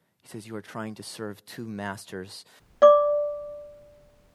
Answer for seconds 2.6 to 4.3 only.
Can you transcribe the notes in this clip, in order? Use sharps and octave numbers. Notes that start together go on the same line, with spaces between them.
D5 D6